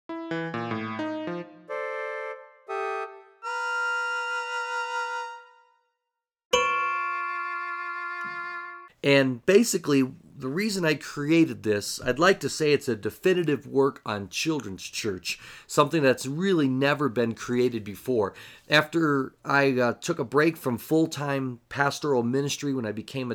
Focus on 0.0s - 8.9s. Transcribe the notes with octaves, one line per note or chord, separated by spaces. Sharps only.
E4
E3
A#2
A2
D#4
F3
A4 C5 D5
G4 A4 E5 D#6
B4 A#5 F6
F4 B4 C#6 D7 E7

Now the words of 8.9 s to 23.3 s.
And basically, the reason I created this, I'd like to say it's a definitive work on children's church, something that's really never been created before. After I uh, took a break from full time pastoral ministry when I became a